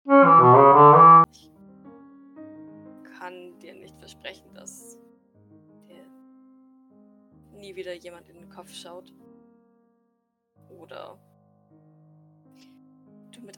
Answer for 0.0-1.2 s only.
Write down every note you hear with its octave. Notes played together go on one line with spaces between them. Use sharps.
C#4
E3
B2
C#3
D3
E3